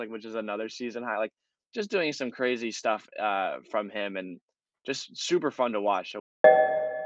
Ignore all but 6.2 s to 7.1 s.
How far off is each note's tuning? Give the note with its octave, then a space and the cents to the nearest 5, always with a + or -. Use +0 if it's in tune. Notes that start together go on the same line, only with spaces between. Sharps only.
D#5 +0 G5 -45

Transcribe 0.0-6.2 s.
like which is another season high. Like just doing some crazy stuff uh, from him and just super fun to watch. So